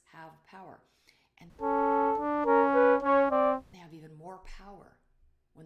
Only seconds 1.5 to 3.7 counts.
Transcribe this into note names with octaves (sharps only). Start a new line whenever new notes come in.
C#4 A4
D4
C#4 A#4
B4
C#4 C#5
C4 D5